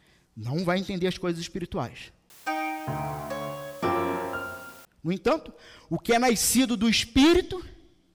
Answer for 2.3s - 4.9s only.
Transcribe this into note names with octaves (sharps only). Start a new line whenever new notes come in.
D#4 G5
D2
C#5
F#2 F3 C4 E5 D6
F6